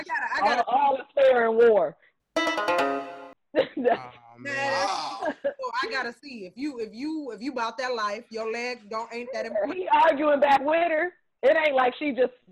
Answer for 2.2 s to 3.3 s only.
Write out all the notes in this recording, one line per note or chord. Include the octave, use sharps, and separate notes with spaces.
E4
E4
G#3
F3
C#3